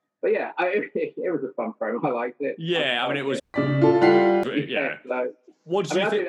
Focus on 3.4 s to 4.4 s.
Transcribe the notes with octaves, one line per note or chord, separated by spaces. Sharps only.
C#3 D5 B6
F4 A4
G3 F4 F#5 F#6 B6 C7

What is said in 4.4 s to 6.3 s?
Yeah. yeah so, what did I mean, you think?